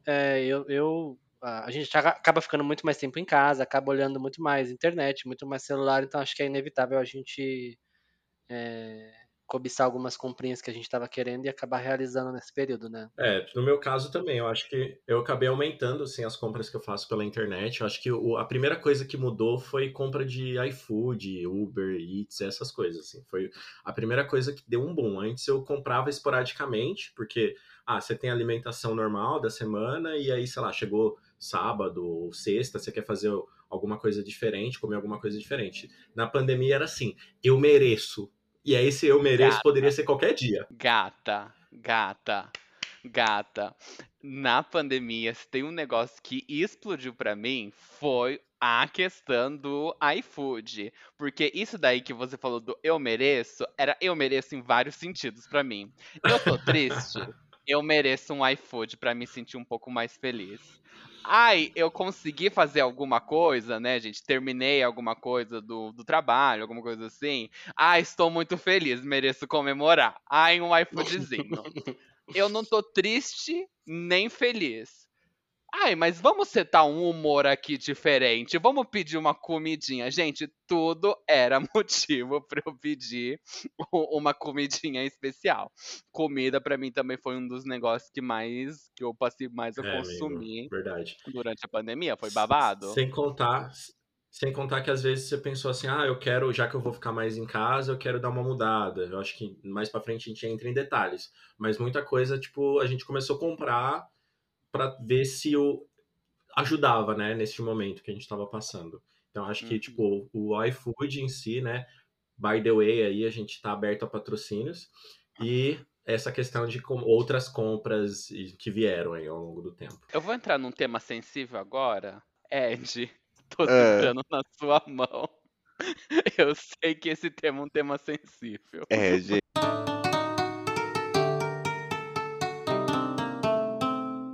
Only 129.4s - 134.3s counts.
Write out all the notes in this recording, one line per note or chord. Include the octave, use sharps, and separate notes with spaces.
D#4
A2 A3 D4
D4
F#4
D#4
F#4
A4
A#4
A4
D3 A3 G4
A#4
A#4
A4
A4
F#4
C3 G3 D#4
D4
C4
A#3
A3
C4